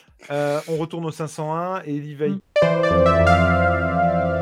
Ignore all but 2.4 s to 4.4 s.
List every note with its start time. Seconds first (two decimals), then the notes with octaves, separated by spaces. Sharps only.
2.56 D5
2.62 E3 C5
2.83 D5
2.91 F2
3.06 E5
3.20 F2
3.27 F5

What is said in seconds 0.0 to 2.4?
Euh, on retourne au 501 et Ellie veille Mm.